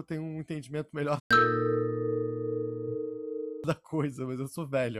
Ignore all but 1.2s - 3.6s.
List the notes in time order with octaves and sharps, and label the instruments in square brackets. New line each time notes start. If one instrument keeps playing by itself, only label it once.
[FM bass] A#2 [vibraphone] D#4 A4 A#4 [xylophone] E6 G6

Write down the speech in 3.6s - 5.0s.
da coisa, mas eu sou velho